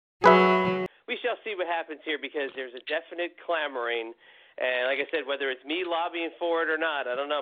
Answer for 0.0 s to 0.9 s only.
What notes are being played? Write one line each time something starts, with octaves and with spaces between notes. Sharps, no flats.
F#3 G#4 B4 E5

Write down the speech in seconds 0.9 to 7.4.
we shall see what happens here because there's a definite clamoring and like I said, whether it's me lobbying for it or not, I don't know.